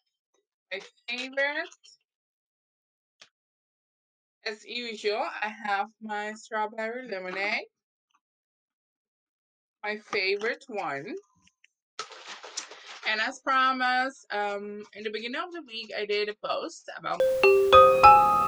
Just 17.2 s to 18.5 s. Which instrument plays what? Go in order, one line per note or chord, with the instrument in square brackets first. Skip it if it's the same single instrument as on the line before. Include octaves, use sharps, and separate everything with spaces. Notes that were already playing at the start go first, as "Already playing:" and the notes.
Already playing: [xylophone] C5
G4
[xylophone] C5 [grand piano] D#6
[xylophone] G#5 [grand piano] E6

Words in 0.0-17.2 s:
My favorite. As usual, I have my strawberry lemonade. My favorite one. And as promised, um, in the beginning of the week, I did a post about